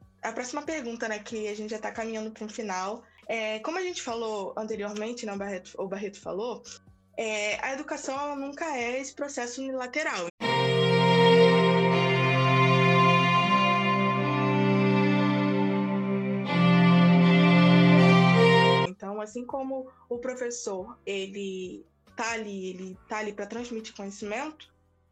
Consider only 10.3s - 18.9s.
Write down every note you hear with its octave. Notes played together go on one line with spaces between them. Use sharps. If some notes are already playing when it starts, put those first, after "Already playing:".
C3 F3 A#4
F4
C3 G3
D4
C3 F3 D4
D4
G4
A#4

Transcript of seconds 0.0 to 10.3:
a próxima pergunta, né, que a gente já está caminhando para um final. É, como a gente falou anteriormente, né, o Barreto, o Barreto falou, é, a educação nunca é esse processo unilateral.